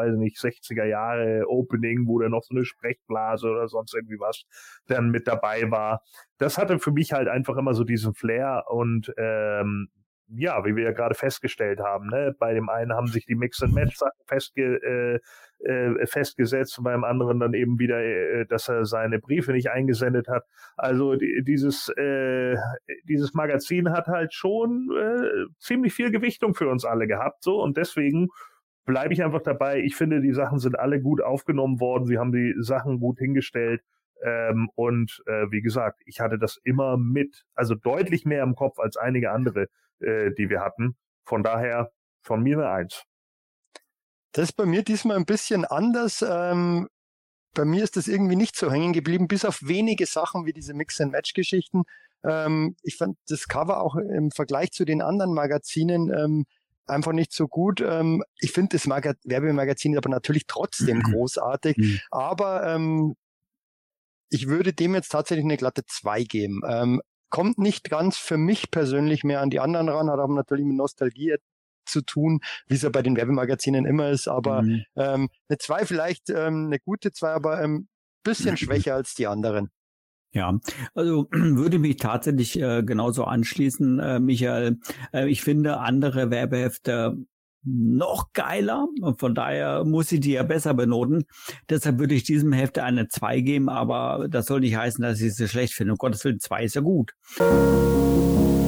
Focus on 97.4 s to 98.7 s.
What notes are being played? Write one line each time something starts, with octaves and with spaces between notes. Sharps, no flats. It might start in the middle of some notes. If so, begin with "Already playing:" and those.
Already playing: F3 A#4 C#5
C#2
C#2
C#3
F3
C#2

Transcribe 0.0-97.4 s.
weiß nicht, 60er Jahre Opening, wo da noch so eine Sprechblase oder sonst irgendwie was dann mit dabei war. Das hatte für mich halt einfach immer so diesen Flair und ähm, ja, wie wir ja gerade festgestellt haben, ne, bei dem einen haben sich die Mix-and-Match-Sachen festge äh, äh, festgesetzt und beim anderen dann eben wieder, äh, dass er seine Briefe nicht eingesendet hat. Also die, dieses äh, dieses Magazin hat halt schon äh, ziemlich viel Gewichtung für uns alle gehabt, so und deswegen bleibe ich einfach dabei. Ich finde, die Sachen sind alle gut aufgenommen worden. Sie haben die Sachen gut hingestellt. Ähm, und äh, wie gesagt, ich hatte das immer mit, also deutlich mehr im Kopf als einige andere äh, die wir hatten. Von daher von mir eine Eins. Das ist bei mir diesmal ein bisschen anders. Ähm, bei mir ist das irgendwie nicht so hängen geblieben, bis auf wenige Sachen wie diese Mix-and-Match-Geschichten. Ähm, ich fand das Cover auch im Vergleich zu den anderen Magazinen ähm, einfach nicht so gut. Ähm, ich finde das Maga Werbemagazin aber natürlich trotzdem Mhm. großartig. Mhm. Aber ähm, ich würde dem jetzt tatsächlich eine glatte 2 geben. Ähm, kommt nicht ganz für mich persönlich mehr an die anderen ran, hat aber natürlich mit Nostalgie zu tun, wie es ja bei den Werbemagazinen immer ist. Aber Mhm. ähm, eine 2 vielleicht, ähm, eine gute 2, aber ähm, bisschen schwächer als die anderen. Ja, also würde mich tatsächlich äh, genauso anschließen, äh, Michael. Äh, ich finde andere Werbehefte noch geiler und von daher muss ich die ja besser benoten. Deshalb würde ich diesem Hefte eine 2 geben, aber das soll nicht heißen, dass ich sie schlecht finde. Um Gottes Willen, 2 ist ja gut.